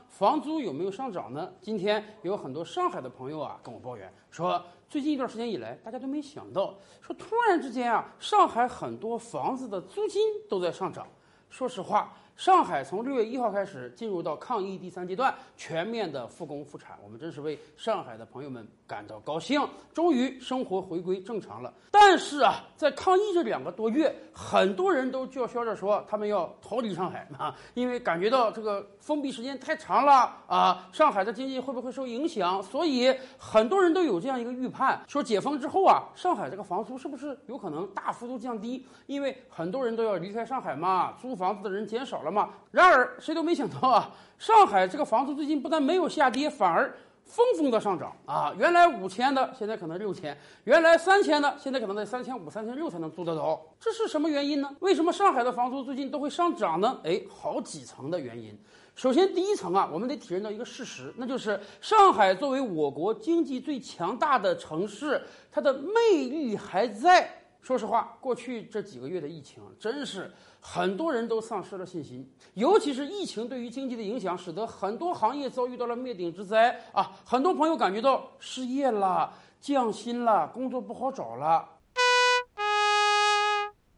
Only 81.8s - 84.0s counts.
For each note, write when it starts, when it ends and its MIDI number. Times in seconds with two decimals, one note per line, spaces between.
81.98 82.38 71
82.60 83.66 68